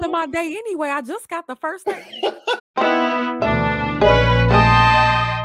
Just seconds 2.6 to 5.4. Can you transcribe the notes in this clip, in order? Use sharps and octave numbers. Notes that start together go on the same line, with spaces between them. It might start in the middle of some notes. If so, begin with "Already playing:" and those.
D#3 B3 C4 E4
D2 B2 E3 D4 E5
A#1 A#2 C#4 D4 G#4 B4 D#5
A3 C4 G#4 D#5 G5 A5 C6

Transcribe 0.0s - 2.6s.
of my day anyway. I just got the first day.